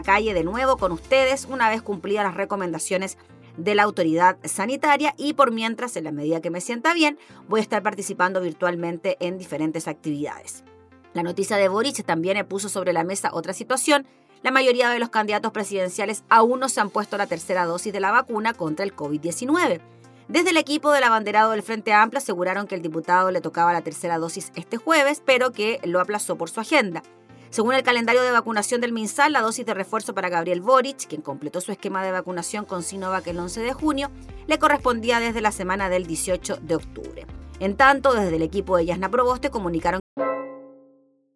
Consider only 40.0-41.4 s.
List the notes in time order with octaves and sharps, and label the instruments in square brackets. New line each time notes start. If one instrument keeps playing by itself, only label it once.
[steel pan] C#4 A4 C5 E5